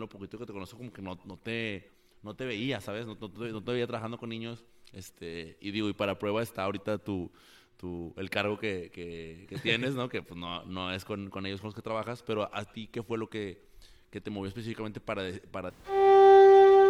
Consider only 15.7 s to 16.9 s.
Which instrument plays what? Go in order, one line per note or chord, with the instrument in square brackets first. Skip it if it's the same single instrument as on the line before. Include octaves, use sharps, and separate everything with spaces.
[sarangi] G4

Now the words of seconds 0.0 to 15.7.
lo poquito que te conozco como que no, no te no te veía, ¿sabes? No, no no te veía trabajando con niños. Este, y digo, y para prueba está ahorita tu, tu, el cargo que, que, que tienes, ¿no? Que pues no, no es con, con ellos con los que trabajas, pero a ti, ¿qué fue lo que, que te movió específicamente para, de- para